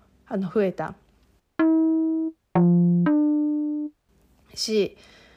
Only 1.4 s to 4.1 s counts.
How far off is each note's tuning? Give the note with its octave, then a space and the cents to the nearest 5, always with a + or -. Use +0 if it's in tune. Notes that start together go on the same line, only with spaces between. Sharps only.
E4 -45
F3 -5
D4 +30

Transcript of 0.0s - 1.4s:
あの増えた